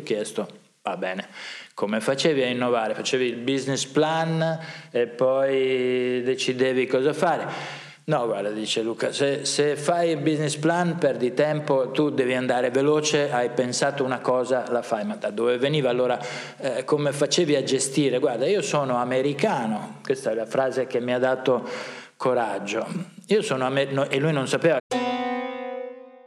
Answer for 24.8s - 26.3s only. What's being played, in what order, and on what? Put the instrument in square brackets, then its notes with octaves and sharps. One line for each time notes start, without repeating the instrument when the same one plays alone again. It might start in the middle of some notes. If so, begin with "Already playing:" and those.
[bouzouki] B3 C4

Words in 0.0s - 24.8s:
chiesto, va bene, come facevi a innovare? Facevi il business plan e poi decidevi cosa fare No, guarda, dice Luca, se, se, fai il business plan perdi tempo, tu devi andare veloce, hai pensato una cosa, la fai, ma da dove veniva allora? Eh, come facevi a gestire? Guarda, io sono americano, questa è la frase che mi ha dato coraggio. Io sono amer- e lui non sapeva